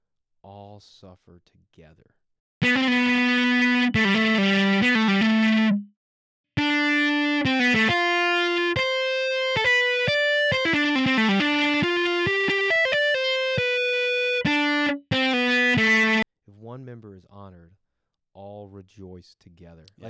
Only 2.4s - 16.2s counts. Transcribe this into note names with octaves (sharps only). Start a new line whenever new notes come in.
B3
C4
B3
A3
G3
A3
G3
B3
A3
G3
A3
D4
C4
B3
A3
F4
C5
A4
B4
D5
C5
E4
D4
C4
C4
A3
G3
D4
F4
G4
G4
E5
C5
D5
C5
B4
D4
C4
B3
A3